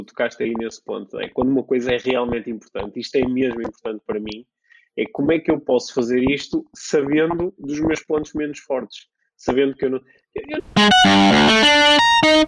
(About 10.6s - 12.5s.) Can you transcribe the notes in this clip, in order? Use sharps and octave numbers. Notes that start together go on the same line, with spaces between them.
G#3
F#5
G2
D2
A3
D4
A#5
D#4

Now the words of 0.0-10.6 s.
tocaste aí nesse ponto, é quando uma coisa é realmente importante, isto é mesmo importante para mim, é como é que eu posso fazer isto sabendo dos meus pontos menos fortes? Sabendo que eu não. Eu,